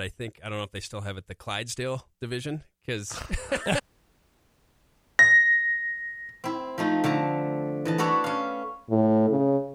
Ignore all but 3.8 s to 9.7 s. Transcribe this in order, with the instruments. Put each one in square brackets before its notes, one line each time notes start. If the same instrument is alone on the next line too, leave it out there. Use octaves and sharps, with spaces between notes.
[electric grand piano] A#6
[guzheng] C4 E4
F3 A3 D#4
D3 A3 A5 A#5
E3 D#5 A5
B3 D4 F#4 A4 C#5
C#4 F5
[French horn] A2
C#3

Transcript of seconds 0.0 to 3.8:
I think I don't know if they still have it, the Clydesdale division, because